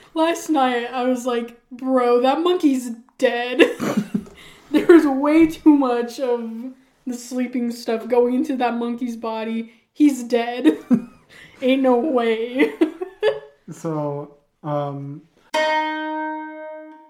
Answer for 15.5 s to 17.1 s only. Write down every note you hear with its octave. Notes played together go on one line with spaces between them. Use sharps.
D#4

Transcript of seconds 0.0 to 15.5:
last night I was like, bro, that monkey's dead. There's way too much of the sleeping stuff going into that monkey's body. He's dead. Ain't no way. So, um,